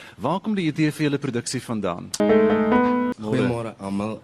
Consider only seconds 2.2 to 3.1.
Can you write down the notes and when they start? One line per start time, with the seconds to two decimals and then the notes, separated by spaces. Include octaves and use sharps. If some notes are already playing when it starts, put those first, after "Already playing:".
Already playing: G#3 D#4
2.29 A3
2.50 A3
2.72 B3